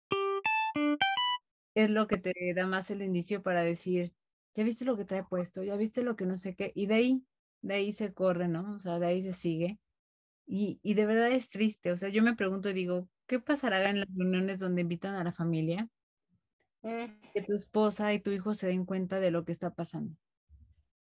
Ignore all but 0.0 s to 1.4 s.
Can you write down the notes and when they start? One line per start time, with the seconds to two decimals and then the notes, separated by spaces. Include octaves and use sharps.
0.12 G4
0.46 A5
0.76 D4
1.02 G5
1.17 B5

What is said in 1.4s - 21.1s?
es lo que te da más el indicio para decir, ya viste lo que trae puesto, ya viste lo que no sé qué, y de ahí de ahí se corre, ¿no? O sea, de ahí se sigue. Y, y de verdad es triste, o sea, yo me pregunto, digo, ¿qué pasará en las reuniones donde invitan a la familia? Mm. Que tu esposa y tu hijo se den cuenta de lo que está pasando.